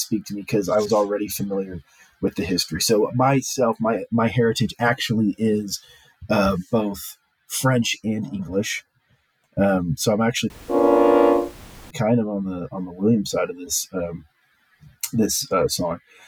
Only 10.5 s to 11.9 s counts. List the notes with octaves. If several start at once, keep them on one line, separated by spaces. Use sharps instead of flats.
B3 C#4 D4 F4 A#4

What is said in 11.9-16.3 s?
kind of on the on the William side of this um, this uh, song.